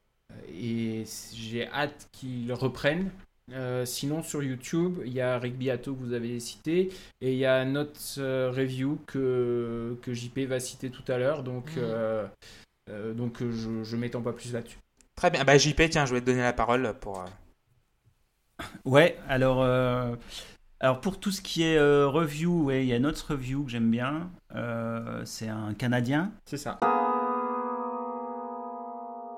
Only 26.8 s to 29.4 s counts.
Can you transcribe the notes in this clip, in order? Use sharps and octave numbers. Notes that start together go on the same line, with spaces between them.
A#3 B3 G#4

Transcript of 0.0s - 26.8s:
Et j'ai hâte qu'ils reprennent. Euh, sinon, sur YouTube, il y a Rick Beato que vous avez cité et il y a Note euh, Review que, que JP va citer tout à l'heure. Donc, euh, euh, donc euh, je, m'étends pas plus là-dessus. Très bien. Bah, JP, tiens, je vais te donner la parole pour. euh, Ouais, alors, euh, alors pour tout ce qui est euh, review, ouais, il y a notre review que j'aime bien. Euh, c'est un Canadien, C'est ça.